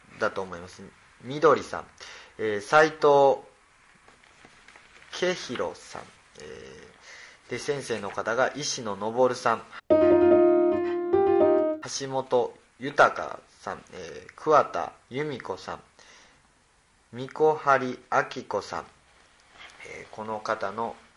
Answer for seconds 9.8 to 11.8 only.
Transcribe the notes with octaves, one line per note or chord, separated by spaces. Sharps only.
D#4
F4
D#4
F4
D#4
F4
G4
F4
D#4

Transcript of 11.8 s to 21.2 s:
橋本豊さん、えー、桑田由美子さん、三小針明子さん、えー、この方の